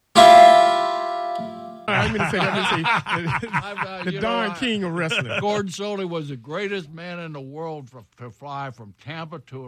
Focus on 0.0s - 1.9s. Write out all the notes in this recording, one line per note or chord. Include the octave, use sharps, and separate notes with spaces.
E4 F4 G4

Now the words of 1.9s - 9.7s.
I mean to say. I mean to say I've, the you know, Don King of wrestling. Gordon Solie was the greatest man in the world for, to fly from Tampa to